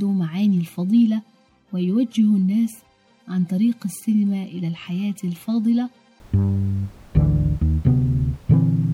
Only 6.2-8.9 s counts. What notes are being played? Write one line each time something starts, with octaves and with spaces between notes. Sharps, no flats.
G2
G#1 D2 D3 E3
D#2
D1 D2 C3 B3
A#2 D3 E3 C4